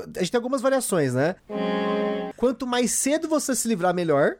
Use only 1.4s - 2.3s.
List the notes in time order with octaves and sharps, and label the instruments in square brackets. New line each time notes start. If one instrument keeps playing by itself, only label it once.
[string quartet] F#3 C4 C#4 [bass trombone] G#3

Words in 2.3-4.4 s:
Quanto mais cedo você se livrar, melhor.